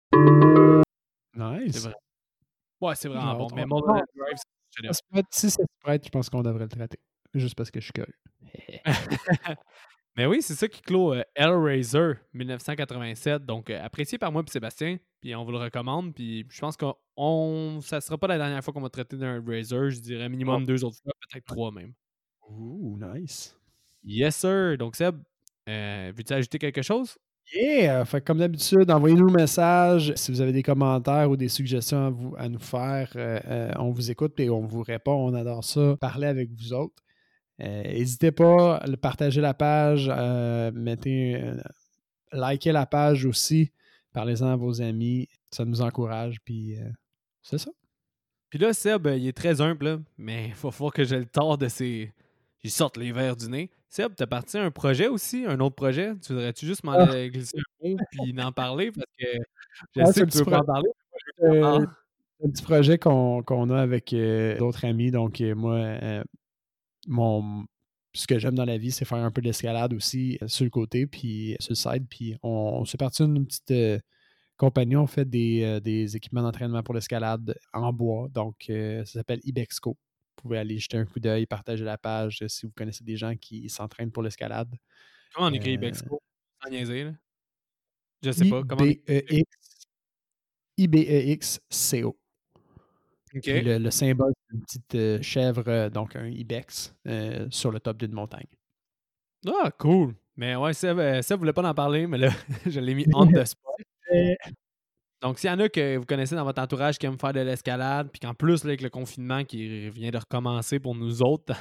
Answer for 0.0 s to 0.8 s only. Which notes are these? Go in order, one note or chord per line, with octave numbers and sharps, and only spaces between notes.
D3 D#4 F4
D#4 F4
D#3 D#4 F4
F4 G4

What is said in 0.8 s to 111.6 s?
là. nice. C'est vrai. Ouais, c'est vraiment bon. Mais. Mulholland Drive, c'est si ça se prête, je pense qu'on devrait le traiter. Juste parce que je suis curieux. Mais oui, c'est ça qui clôt euh, Hellraiser 1987. Donc, euh, apprécié par moi et Sébastien. Puis on vous le recommande. Puis je pense que on... ça sera pas la dernière fois qu'on va traiter d'un Hellraiser. Je dirais minimum deux autres fois, peut-être trois même. Ouh, nice. Yes, sir. Donc, Seb, euh, veux-tu ajouter quelque chose? Yeah! Fait que comme d'habitude, envoyez-nous un message. Si vous avez des commentaires ou des suggestions à, vous, à nous faire, euh, euh, on vous écoute et on vous répond. On adore ça. Parler avec vous autres. Euh, N'hésitez pas à partager la page, euh, mettez, euh, likez la page aussi, parlez-en à vos amis, ça nous encourage, puis euh, c'est ça. Puis là, Seb, euh, il est très humble, là, mais il va falloir que j'ai le tort de ses. J'y sorte les verres du nez. Seb, t'as parti à un projet aussi, un autre projet? Tu voudrais-tu juste m'en Ah. glisser un mot puis en parler? Parce que je Ah, sais c'est que un tu veux petit pas en parler. Euh, Ah. un petit projet qu'on qu'on a avec euh, d'autres amis. Donc, euh, moi, euh, mon, ce que j'aime dans la vie, c'est faire un peu d'escalade aussi euh, sur le côté, puis euh, sur le side. Puis, on, on s'est parti d'une petite euh, compagnie. On fait des, euh, des équipements d'entraînement pour l'escalade en bois. Donc, euh, ça s'appelle Ibexco. Vous pouvez aller jeter un coup d'œil, partager la page euh, si vous connaissez des gens qui s'entraînent pour l'escalade. Comment on écrit Ibexco? Sans niaiser, là? Je sais pas. Comment IBEX-CO? Le, le symbole, c'est une petite euh, chèvre, euh, donc un ibex, euh, sur le top d'une montagne. Ah, cool. Mais ouais, Seb, Seb voulait pas en parler, mais là, je l'ai mis on the spot. Donc, s'il y en a que vous connaissez dans votre entourage qui aiment faire de l'escalade, puis qu'en plus, là, avec le confinement qui vient de recommencer pour nous autres